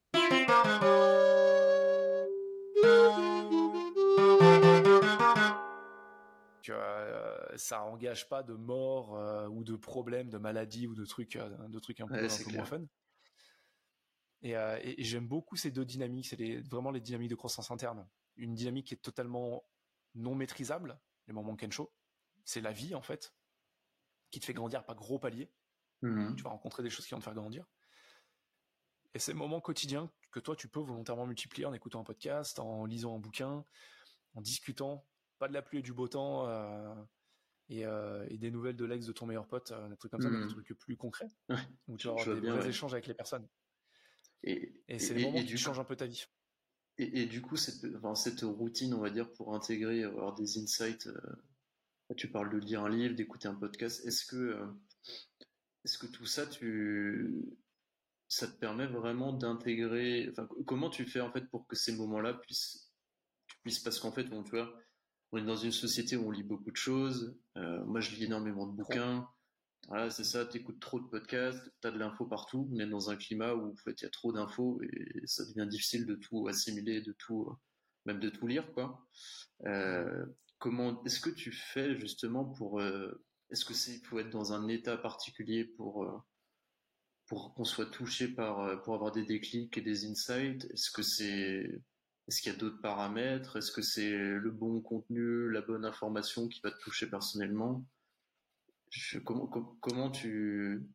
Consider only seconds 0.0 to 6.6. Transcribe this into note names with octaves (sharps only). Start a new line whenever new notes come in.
E4 F4
C4
A#3 C5
G#3
G3 C#5
G#4
G#3 A#4
F4
E4
F4
G4
G3
E3
E3
G3
G#3
A#3
G#3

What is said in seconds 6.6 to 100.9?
que euh, ça engage pas de mort euh, ou de problèmes, de maladies ou de trucs, euh, de trucs un peu, moins fun. Et, j'aime beaucoup ces deux dynamiques. C'est vraiment les dynamiques de croissance interne. Une dynamique qui est totalement non maîtrisable, les moments Kensho. C'est la vie en fait, qui te fait grandir par gros paliers. Mm-hmm. Tu vas rencontrer des choses qui vont te faire grandir. Et ces moments quotidiens que toi, tu peux volontairement multiplier en écoutant un podcast, en lisant un bouquin, en discutant, pas de la pluie et du beau temps, euh, euh, et, des nouvelles de l'ex de ton meilleur pote, euh, des trucs comme ça, des hmm. trucs plus concrets, où tu vas avoir des vrais échanges avec les personnes. Et, c'est les moments qui changent un peu ta vie. Et, du coup, cette, cette routine, on va dire, pour intégrer, avoir des insights, tu parles de lire un livre, d'écouter un podcast, est-ce que est-ce que tout ça, tu, ça te permet vraiment d'intégrer, enfin, comment tu fais en fait pour que ces moments-là puissent, parce qu'en fait, tu vois, on est dans une société où on lit beaucoup de choses. Euh, moi, je lis énormément de bouquins. Voilà, c'est ça, t'écoutes trop de podcasts, t'as de l'info partout, on est dans un climat où en fait il y a trop d'infos et ça devient difficile de tout assimiler, de tout, même de tout lire quoi. Euh, comment, est-ce que tu fais justement pour, euh, est-ce que c'est, faut être dans un état particulier pour euh, pour qu'on soit touché par, euh, pour avoir des déclics et des insights Est-ce que c'est, est-ce qu'il y a d'autres paramètres? Est-ce que c'est le bon contenu, la bonne information qui va te toucher personnellement? Comment, comment tu,